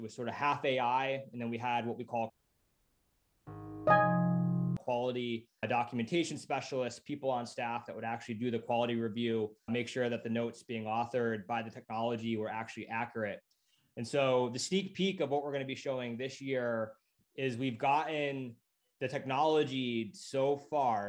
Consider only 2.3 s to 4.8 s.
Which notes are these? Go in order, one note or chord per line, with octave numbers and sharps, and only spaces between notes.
G#1
C3 F3 G#3 D#5 G#5